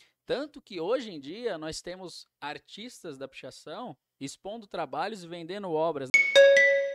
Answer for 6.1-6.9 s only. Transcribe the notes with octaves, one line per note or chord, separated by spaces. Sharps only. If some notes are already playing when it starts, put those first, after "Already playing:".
C#7
C#5
B6